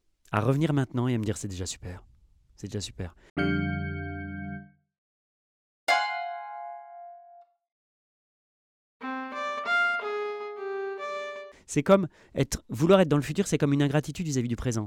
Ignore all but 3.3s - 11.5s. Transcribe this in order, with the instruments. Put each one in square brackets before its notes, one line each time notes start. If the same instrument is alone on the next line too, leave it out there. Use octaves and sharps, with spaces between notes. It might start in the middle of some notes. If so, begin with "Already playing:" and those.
[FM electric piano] F2 D3 G3 F5 G6 C#7
[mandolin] F5 F#5 G#5 C6
[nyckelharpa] C4
D5
F5
G#4
G4
D5